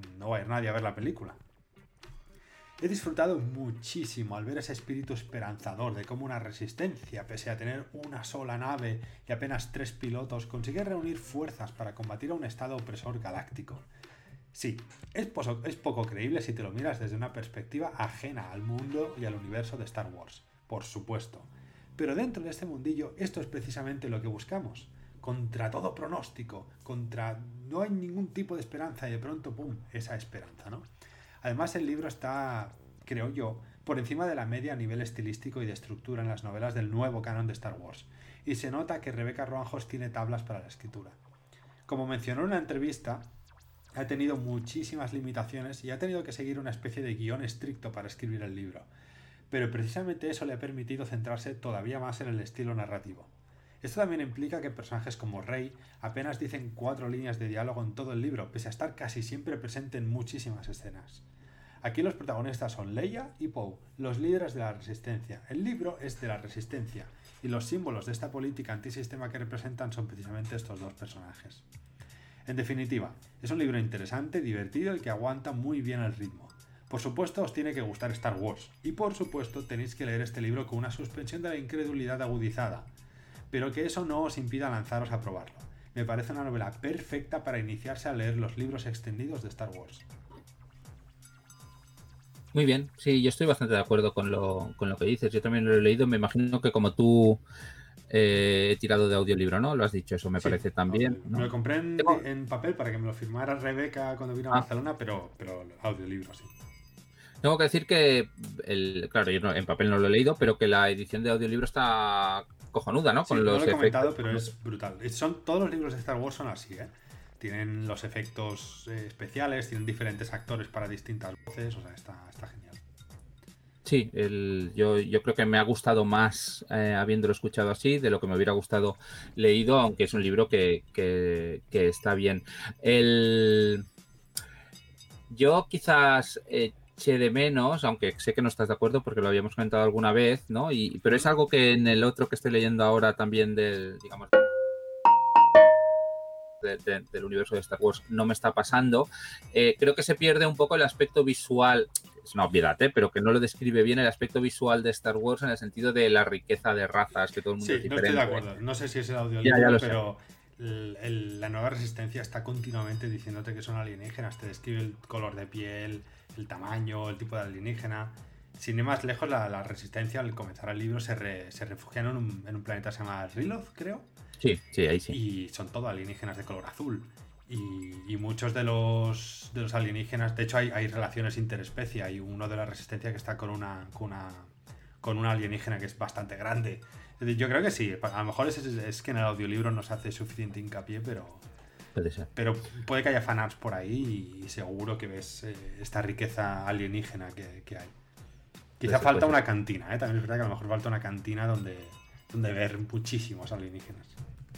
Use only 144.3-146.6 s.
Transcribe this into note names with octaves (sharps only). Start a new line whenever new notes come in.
C5
A#5
A#5
D#5